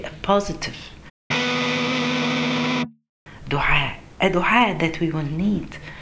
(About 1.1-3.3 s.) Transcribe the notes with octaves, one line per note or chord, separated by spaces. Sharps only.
D#2 B3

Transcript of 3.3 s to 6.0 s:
dua, a dua that we will need,